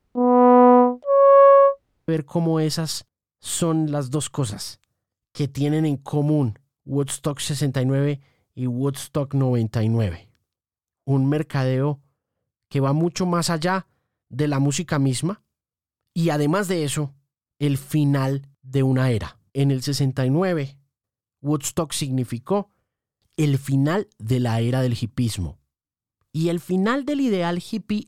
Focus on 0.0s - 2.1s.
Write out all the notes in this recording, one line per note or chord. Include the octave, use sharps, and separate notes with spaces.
B3
C#5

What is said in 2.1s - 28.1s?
ver cómo esas son las dos cosas que tienen en común Woodstock 69 y Woodstock 99. Un mercadeo que va mucho más allá de la música misma y además de eso, el final de una era. En el 69, Woodstock significó el final de la era del hipismo y el final del ideal hippie